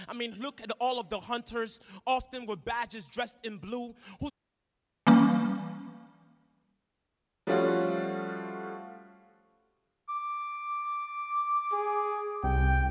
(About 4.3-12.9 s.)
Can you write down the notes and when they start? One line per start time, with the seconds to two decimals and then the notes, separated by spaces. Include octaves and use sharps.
5.07 E3 G3 A#3 C#4
7.47 F3 G3 A3 C#4 F4 F#4
10.09 D6
11.73 G#4
12.44 C2 G5